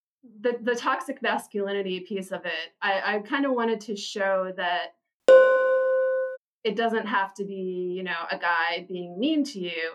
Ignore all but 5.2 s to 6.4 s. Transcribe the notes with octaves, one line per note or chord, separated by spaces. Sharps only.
C5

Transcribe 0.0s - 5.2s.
the, the toxic masculinity piece of it. I, I kind of wanted to show that